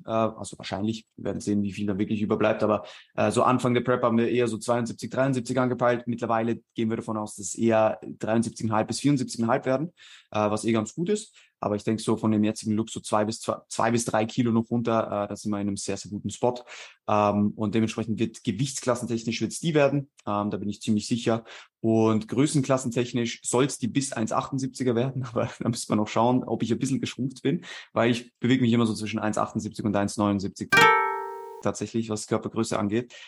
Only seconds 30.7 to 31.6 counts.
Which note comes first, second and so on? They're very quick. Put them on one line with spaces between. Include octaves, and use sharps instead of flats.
G4 A#4 A4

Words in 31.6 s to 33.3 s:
tatsächlich, was Körpergröße angeht.